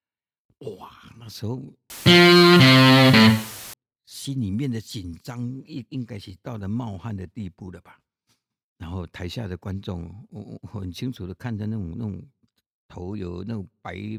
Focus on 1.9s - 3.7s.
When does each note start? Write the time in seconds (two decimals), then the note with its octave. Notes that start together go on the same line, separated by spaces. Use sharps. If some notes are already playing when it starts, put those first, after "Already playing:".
2.07 F3
2.60 C3
3.13 A2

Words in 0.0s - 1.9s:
哇，那时候